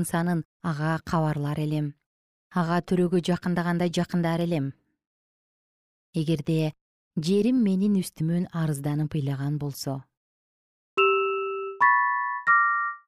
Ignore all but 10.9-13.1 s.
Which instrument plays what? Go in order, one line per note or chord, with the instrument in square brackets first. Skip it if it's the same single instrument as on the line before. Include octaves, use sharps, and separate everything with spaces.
[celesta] G4 E6 E7 F7
B5 C#6 A6 B6
D6 F6 A#6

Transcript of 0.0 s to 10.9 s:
санын ага кабарлар элем. Ага төрөгө жакындагандай жакындар элем. Эгерде жерим менин үстүмөн арызданып ыйлаган болсо